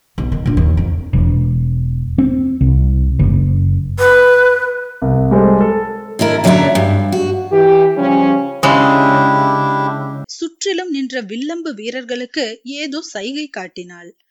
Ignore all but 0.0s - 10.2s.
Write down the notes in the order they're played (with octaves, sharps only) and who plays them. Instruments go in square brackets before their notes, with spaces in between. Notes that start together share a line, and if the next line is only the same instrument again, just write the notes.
[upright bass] B1
D#3
A#2 D4
D#2
F2
[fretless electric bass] E1
C4
C2
F#1
[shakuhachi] B4
[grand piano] C2
G3 G#3 A4 C5
A4
[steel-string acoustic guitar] D3 D#3 E4 A#4
F#2 D3 F#3 D5 E5 A#5
G2
F#4
[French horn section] E3 G4
C#3 F3 G3 C#4
[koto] C#3 G#3 [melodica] D4 E4 G4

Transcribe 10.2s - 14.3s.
சுற்றிலும் நின்ற வில்லம்பு வீரர்களுக்கு ஏதோ சைகை காட்டினாள்.